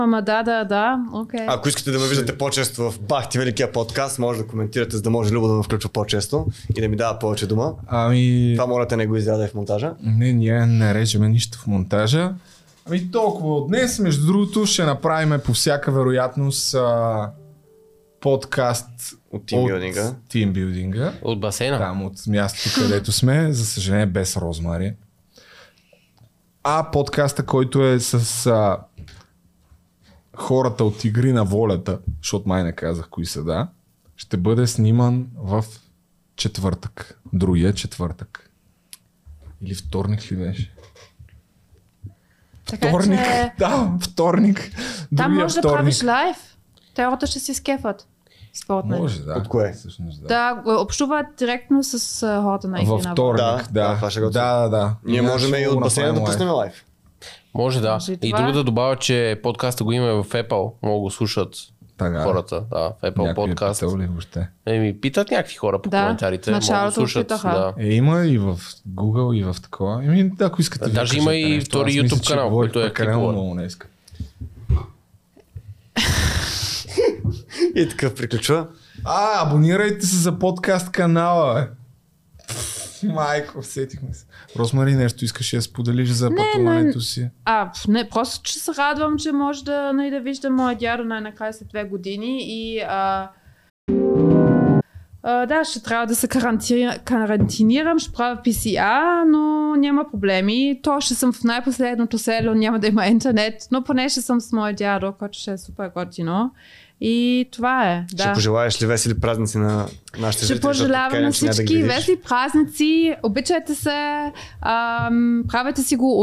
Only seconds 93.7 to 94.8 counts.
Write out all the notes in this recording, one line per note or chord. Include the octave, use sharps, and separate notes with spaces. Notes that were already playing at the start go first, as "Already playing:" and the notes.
G3 A#3 C4 G4
E3 C#4 D4 B4
G3 B3 D#4 F4 B4 D#5
C3 G3 B3 C#4
D3 G#3 C4 C#4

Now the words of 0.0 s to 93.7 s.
ама да, да, да. Окей. Ако искате да ме виждате по-често в Бахти Великия подкаст, може да коментирате, за да може Любо да ме включва по-често и да ми дава повече дума. Ами, Това моля те не го изяде в монтажа. не, ние не режеме нищо в монтажа. Ами толкова от днес. Между другото ще направим по всяка вероятност а, подкаст От тимбилдинга. От тимбилдинга. От басейна. Там от мястото, където сме, за съжаление без Розмари. А подкаста, който е с а, хората от Игри на волята, защото май не казах кои са, да, ще бъде сниман в четвъртък. Другия четвъртък. Или вторник ли беше? Така Вторник. че... Да, вторник. Там може да вторник. правиш лайв. Те хората ще си скефат. Според мен. Може, да. От кое? Всъщност, да. Да, общуват директно с а, хората на Във Игрина вторник, Да, да. да, Да, това ще да, готвим. да, да. Ние можем и от басейна да пуснем лайв. Може да. Може и и друго да добавя, че подкаста го има в Apple. Могат да го слушат Така. хората. Да, в Apple е подкаст. питал ли въобще? Еми, питат някакви хора по Да, коментарите. началото слушат. питаха. Да. Е, има и в Google, и в такова. Еми, ако искате. Да, да даже има и втори YouTube канал, който е прекалено клипове. много днеска. И така приключва. А, абонирайте се за подкаст канала, бе. Майко, сетихме се. Росмари, нещо искаш да споделиш за пътуването си? А, не, просто че се радвам, че може да, нали, да виждам моя дядо най-накрая след две години и а,